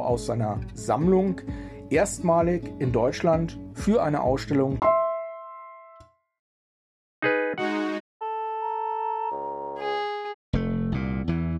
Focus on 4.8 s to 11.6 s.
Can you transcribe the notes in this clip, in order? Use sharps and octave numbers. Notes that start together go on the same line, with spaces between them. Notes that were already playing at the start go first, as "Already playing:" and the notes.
E5 C6
D#4 G#4 B4
G#3 D#4 F#4 F#5
A4
A#5
C#2
G#4
F1 A3
C2 A#2
E2 E3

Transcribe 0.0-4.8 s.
aus seiner Sammlung erstmalig in Deutschland für eine Ausstellung